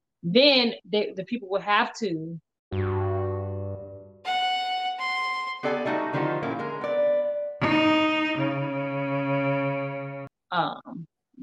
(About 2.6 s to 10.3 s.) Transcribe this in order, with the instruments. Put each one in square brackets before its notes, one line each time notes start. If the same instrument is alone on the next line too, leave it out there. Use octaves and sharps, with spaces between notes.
[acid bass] G2 [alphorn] F#4
[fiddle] F#5
C6
[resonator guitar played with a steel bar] B3 G4 A4 D5 G5 G#5
G3 A3 D#4 F#4
D3 D#3 F3 G3 D#4 F#4
A#2 A#3 C#4 E4
D3 G#3 A#4
B3 D5
[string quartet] D#4
C#3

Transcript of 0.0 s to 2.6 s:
Then they, the people will have to